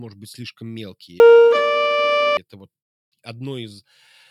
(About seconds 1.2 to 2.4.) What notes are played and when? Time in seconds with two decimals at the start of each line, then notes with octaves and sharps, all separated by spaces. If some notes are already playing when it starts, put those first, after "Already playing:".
Already playing: A#4
1.57 D5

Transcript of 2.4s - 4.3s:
Это вот одно из